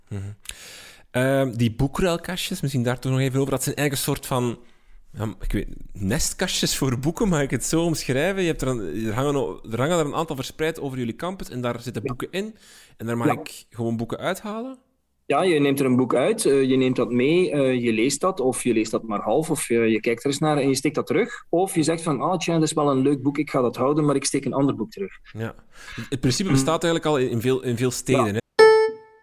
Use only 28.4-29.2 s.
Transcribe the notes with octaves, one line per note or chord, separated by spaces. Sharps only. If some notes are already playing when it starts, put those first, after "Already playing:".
A4